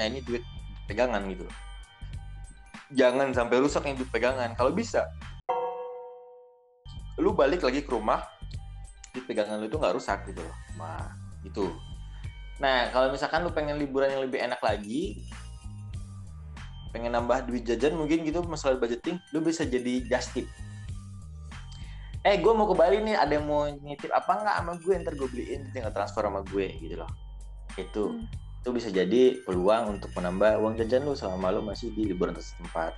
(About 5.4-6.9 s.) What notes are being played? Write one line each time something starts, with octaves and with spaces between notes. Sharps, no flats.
B4 F#5 A#5 C#6